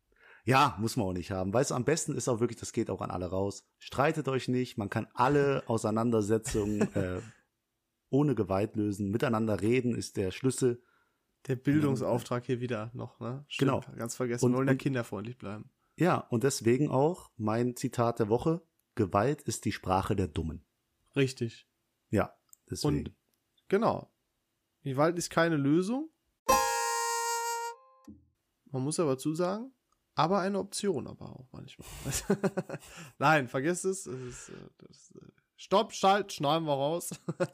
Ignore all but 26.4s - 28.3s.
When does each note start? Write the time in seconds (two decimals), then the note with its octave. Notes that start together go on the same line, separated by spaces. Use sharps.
26.49 A#4 C5 G#5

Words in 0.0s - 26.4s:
Ja, muss man auch nicht haben. Weißt du, am besten ist auch wirklich, das geht auch an alle raus. Streitet euch nicht. Man kann alle Auseinandersetzungen äh, ohne Gewalt lösen. Miteinander reden ist der Schlüssel. Der Bildungsauftrag hier wieder noch, ne? Stimmt, Genau. Ganz vergessen, Und- wollen ja und- kinderfreundlich bleiben. Ja, und deswegen auch mein Zitat der Woche. Gewalt ist die Sprache der Dummen. Richtig. Ja, deswegen. Und genau. Gewalt ist keine Lösung.